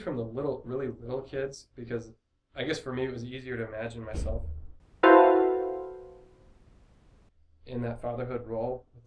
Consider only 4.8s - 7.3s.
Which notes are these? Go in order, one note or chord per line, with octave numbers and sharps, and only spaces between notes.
E4 F#4 A4 B4 C5 F5